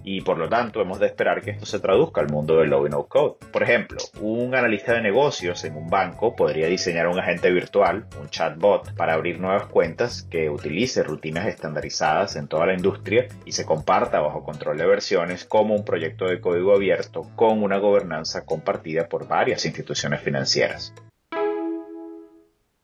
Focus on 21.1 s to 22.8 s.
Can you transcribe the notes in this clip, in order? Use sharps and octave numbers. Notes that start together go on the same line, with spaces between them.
E4 G#4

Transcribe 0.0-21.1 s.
y por lo tanto hemos de esperar que esto se traduzca al mundo del low no code. Por ejemplo, un analista de negocios en un banco podría diseñar un agente virtual, un chatbot, para abrir nuevas cuentas que utilice rutinas estandarizadas en toda la industria y se comparta bajo control de versiones como un proyecto de código abierto con una gobernanza compartida por varias instituciones financieras.